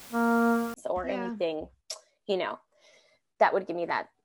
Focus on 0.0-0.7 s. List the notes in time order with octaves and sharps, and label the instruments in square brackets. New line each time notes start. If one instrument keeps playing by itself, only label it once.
[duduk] A#3